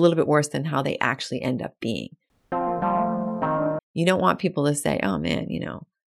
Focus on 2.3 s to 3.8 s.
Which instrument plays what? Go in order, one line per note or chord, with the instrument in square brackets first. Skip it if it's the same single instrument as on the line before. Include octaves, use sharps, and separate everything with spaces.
[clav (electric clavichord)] F3 F4 [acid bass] C4
[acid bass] A#3
[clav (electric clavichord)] F3 F4 [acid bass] G3
[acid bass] A3
[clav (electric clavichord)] D#3 D#4 [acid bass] C4
[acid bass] D4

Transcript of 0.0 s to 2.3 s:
little bit worse than how they actually end up being.